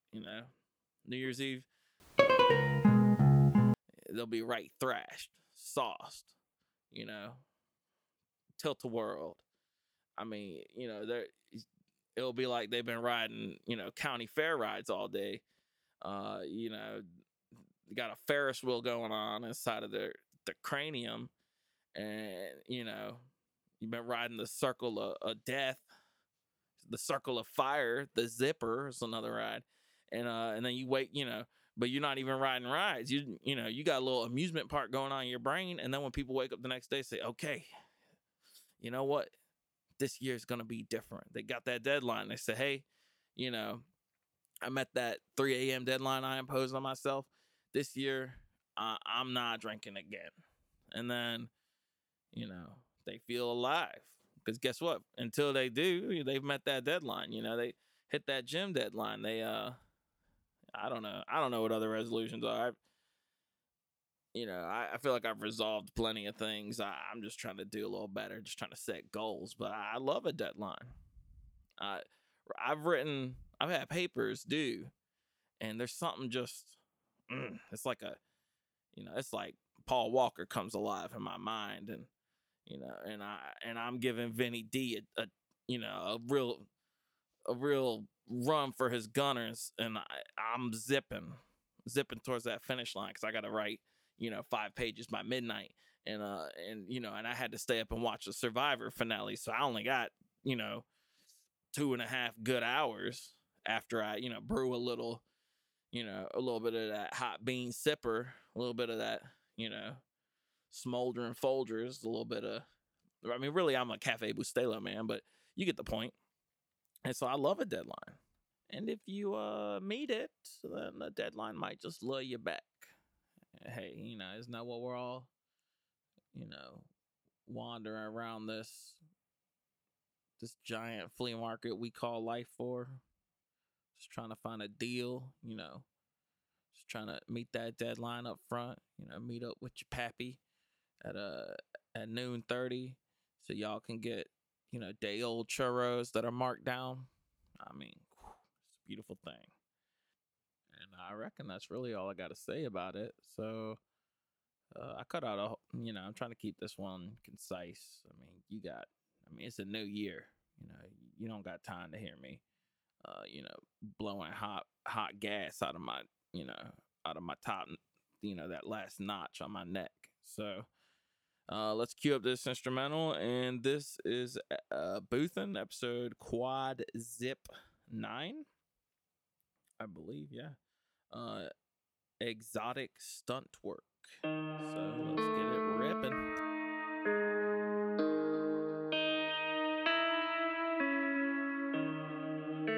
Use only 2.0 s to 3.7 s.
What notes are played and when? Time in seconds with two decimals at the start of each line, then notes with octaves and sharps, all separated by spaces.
2.19 C#5
2.30 C5
2.39 B4
2.49 C#2 A#4
2.85 B2 G#3
3.19 C#2
3.55 B2 G#3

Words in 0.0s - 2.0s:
You know, New Year's Eve,